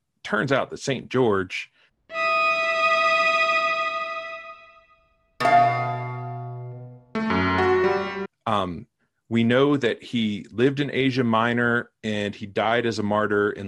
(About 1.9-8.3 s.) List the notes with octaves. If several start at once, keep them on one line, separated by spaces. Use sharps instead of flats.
E5 D#6
B2 F5
A3
F#2
F#4
G3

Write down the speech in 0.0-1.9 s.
turns out that St. George,